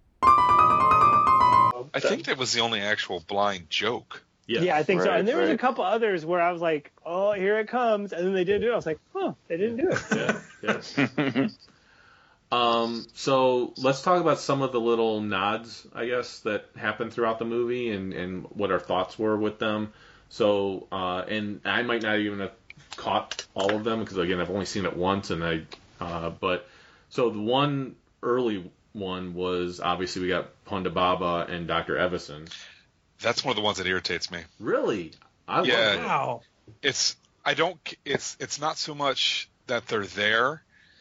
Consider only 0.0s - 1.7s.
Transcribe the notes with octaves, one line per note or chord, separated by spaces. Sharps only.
C6
D6
B5
D6
D#6
D6
C6
D#6
D6
D6
C6
B5
C6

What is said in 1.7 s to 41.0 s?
I think that was the only actual blind joke. Yeah. Yeah, I think so. And there was a couple others where I was like, "Oh, here it comes," and then they didn't do it. I was like, "Oh, they didn't do it." yeah, yeah. um, so let's talk about some of the little nods, I guess, that happened throughout the movie and, and what our thoughts were with them. So, uh, and I might not even have caught all of them because again, I've only seen it once, and I, uh, but so the one early one was obviously we got Ponda Baba and Dr. Evazan. That's one of the ones that irritates me. Really, I Yeah. love. Wow. it's I don't it's it's not so much that they're there,